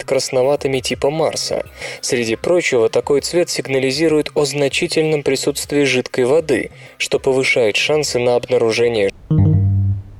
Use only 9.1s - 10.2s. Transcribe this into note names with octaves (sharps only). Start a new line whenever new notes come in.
D#3
G2
D#3
G2